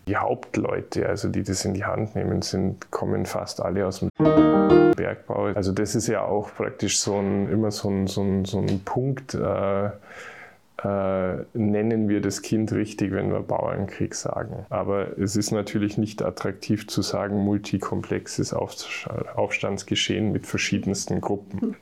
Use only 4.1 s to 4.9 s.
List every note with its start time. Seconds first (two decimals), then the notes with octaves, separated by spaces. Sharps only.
4.19 D#3
4.25 D#4
4.36 A#3 D#4
4.53 G3
4.70 D#3 F4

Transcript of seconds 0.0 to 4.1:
Die Hauptleute, also die das in die Hand nehmen, sind, kommen fast alle aus dem